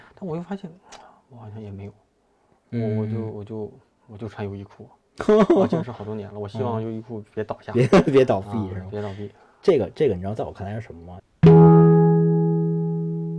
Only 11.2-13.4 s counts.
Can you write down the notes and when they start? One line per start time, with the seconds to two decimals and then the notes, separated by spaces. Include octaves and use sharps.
11.43 E3 G#4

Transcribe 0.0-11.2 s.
但我又发现，我好像也没有，我我就我就我就穿优衣库，我坚持好多年了。我希望优衣库别倒下，别别倒闭，别倒闭。这个这个，你知道，在我看来是什么吗？